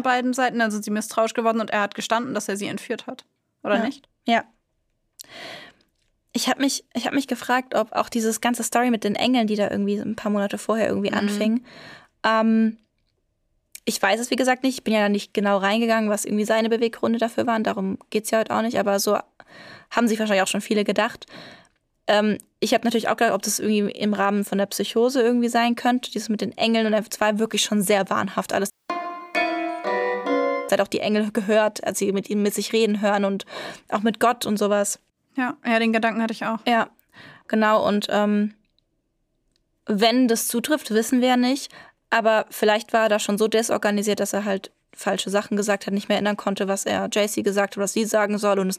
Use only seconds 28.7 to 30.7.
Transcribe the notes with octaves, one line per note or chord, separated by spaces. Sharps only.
F4 C6
E4 F4 E5 F5 A6 C#7 D#7
G3 G#3 F#4 B4 D5
C#4 F4 B4 C6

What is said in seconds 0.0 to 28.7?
beiden Seiten. Also sie misstrauisch geworden und er hat gestanden, dass er sie entführt hat. Oder ja. nicht? Ja. Ich habe mich, hab mich gefragt, ob auch dieses ganze Story mit den Engeln, die da irgendwie ein paar Monate vorher irgendwie mhm. anfing, ähm, ich weiß es, wie gesagt, nicht. Ich bin ja da nicht genau reingegangen, was irgendwie seine Beweggründe dafür waren. Darum geht es ja heute auch nicht. Aber so haben sich wahrscheinlich auch schon viele gedacht. Ähm, ich habe natürlich auch gedacht, ob das irgendwie im Rahmen von der Psychose irgendwie sein könnte. Dieses mit den Engeln. Und es war wirklich schon sehr wahnhaft alles.